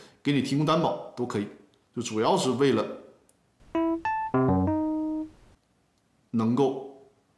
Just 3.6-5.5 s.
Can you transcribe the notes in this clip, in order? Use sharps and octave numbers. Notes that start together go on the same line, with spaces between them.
E4
A5
C3
F#2
D#4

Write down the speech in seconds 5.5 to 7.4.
能够